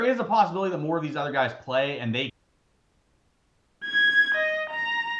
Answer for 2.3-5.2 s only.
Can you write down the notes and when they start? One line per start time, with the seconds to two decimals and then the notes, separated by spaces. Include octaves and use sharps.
3.85 G#6
4.35 D#5
4.70 A#5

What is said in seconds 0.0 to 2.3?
is a possibility that more of these other guys play and they